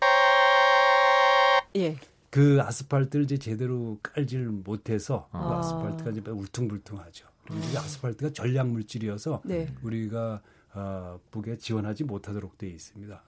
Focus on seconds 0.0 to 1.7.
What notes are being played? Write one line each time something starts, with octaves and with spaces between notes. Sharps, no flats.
C5 C#5 G5 A#5